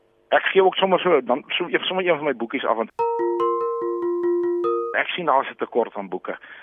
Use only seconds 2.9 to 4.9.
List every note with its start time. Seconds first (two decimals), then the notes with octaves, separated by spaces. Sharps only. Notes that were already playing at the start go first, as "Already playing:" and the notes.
2.99 A#4 A#5
3.19 F4
3.40 A#4 C6
3.61 A#4
3.82 F4
4.02 F4
4.23 F4
4.43 F4
4.64 A#4 D#6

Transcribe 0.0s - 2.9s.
ek gee ook sommer so dan so ek sommer een van my boekies af want